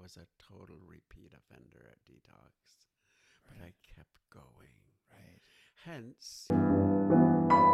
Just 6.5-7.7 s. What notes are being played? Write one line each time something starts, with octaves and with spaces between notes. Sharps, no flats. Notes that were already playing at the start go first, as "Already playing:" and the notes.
Already playing: G2 E3 B3
G2
E3 B3
B5